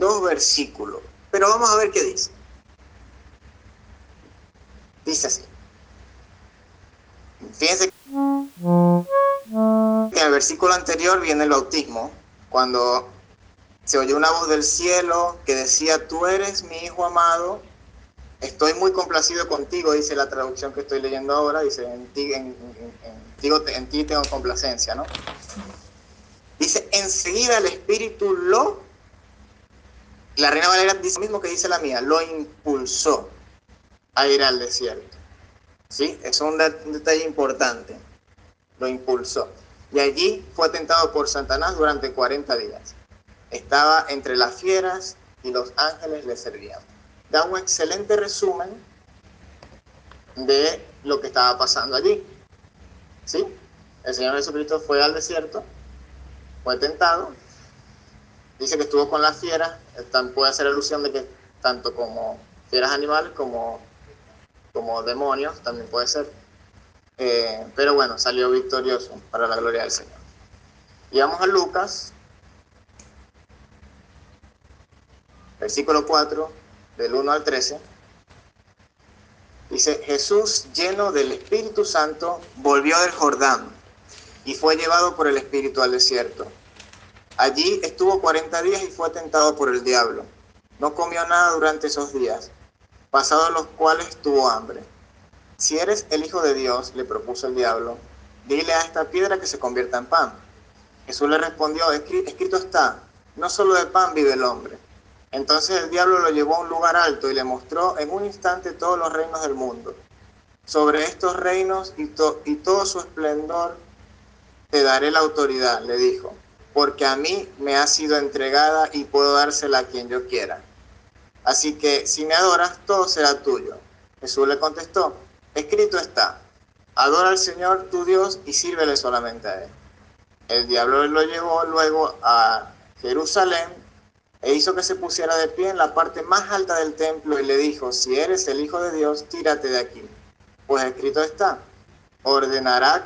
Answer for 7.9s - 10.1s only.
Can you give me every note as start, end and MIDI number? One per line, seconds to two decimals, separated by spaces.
8.08 8.41 61
8.59 8.97 53
9.08 9.34 73
9.48 10.04 57